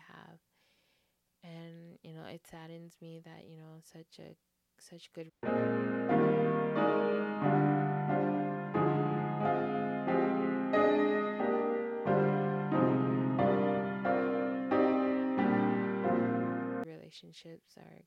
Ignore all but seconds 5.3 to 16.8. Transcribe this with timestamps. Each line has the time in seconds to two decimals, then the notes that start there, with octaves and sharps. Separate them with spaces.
5.43 A#2 G#3 C4
6.09 D#3 G3 A#3 F4
6.75 G#3 D#4 A#4 D5
7.42 D3 G3 D4 F4
8.08 G3 D4 F4 C5
8.74 D3 F3 G#3 D#4 G#4
9.40 G#3 C4 F4
10.07 F3 G#3 C4 G4
10.73 G#3 D4 G#4 D#5
11.39 A#3 D4 G4
12.05 D3 G3 D4 F4 C5
12.72 C3 F3 G#3 C4 D#4
13.38 G3 D4 F4 A#4 D5
14.05 C4 F4 A#4 D5
14.71 C4 D#4 G4 D5
15.37 A#2 G3 D4 G4
16.04 A#2 F3 C4 F4 C5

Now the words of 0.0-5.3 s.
have. And, you know, it saddens me that, you know, such a such good